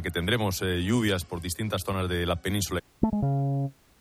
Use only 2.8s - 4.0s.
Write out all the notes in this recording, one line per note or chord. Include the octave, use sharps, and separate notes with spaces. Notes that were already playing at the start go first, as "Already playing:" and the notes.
A3
G#3
C#3